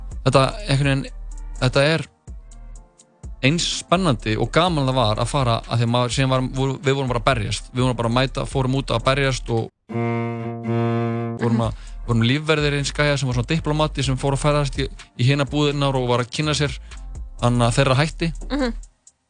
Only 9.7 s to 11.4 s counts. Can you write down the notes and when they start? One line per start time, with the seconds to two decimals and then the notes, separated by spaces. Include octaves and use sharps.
9.91 A#2
10.66 A#2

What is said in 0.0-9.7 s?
þetta, veginn, þetta er eins spennandi og gaman það var að fara að því að maður, síðan var, við vorum bara að berjast við vorum bara að mæta, fórum út að berjast og